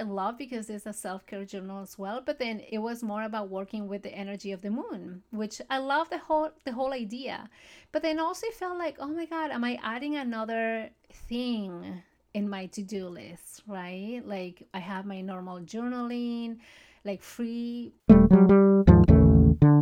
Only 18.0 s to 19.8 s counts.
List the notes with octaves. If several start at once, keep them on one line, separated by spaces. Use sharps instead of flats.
D#1 G3 A3
F#3 G3
G3
D#2 G#2 F3
A1 D#2 C#3 A3
D3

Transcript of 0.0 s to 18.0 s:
love because it's a self care journal as well. But then it was more about working with the energy of the moon, which I love the whole the whole idea. But then also felt like, oh my god, am I adding another thing in my to do list, right? Like I have my normal journaling, like free